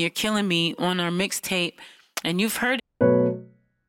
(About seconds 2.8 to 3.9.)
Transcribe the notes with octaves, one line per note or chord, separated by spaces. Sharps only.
B2 F#3 A3 B4 C#5